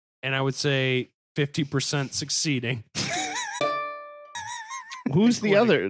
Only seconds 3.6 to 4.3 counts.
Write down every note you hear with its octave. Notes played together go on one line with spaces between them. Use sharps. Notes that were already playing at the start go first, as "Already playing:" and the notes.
D5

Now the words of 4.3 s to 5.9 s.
Who's the other?